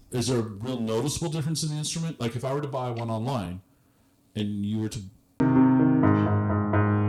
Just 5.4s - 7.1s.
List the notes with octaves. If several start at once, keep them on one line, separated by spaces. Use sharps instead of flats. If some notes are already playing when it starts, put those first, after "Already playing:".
Already playing: C3 D#3
C3
D#3
G#2
G#2
G#2
G#2